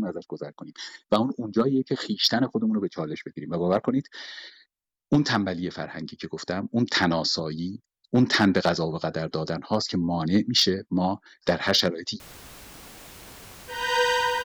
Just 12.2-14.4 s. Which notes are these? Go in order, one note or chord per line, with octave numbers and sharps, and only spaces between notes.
B4 A#5 G6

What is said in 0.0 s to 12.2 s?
ازش گذر کنیم. و اون اونجاییه که خیشتن خودمون رو به چالش بگیریم. و باور کنید اون تنبلی فرهنگی که گفتم اون تناسایی اون تن به قضا و قدر دادن هاست که مانع میشه ما در هر شرایطی